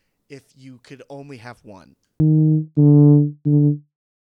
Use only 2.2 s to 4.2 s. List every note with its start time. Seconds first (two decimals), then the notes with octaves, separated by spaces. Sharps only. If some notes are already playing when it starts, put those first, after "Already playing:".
Already playing: D#3
2.77 D3
3.45 D3